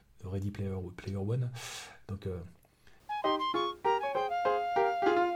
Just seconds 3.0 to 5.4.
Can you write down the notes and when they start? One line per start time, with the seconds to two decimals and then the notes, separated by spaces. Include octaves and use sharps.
3.09 G#5
3.23 D#4 G4 C6
3.39 C6
3.54 F4 G#4 C#6
3.84 G4 A#4 A#5
4.00 C#5 G#5
4.14 G#4 C5 G5
4.30 F5
4.45 G#4 C5
4.76 G4 A#4
5.02 G4
5.06 F4 G#4
5.16 F4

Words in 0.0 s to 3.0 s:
Ready Player, Player One. Donc, euh,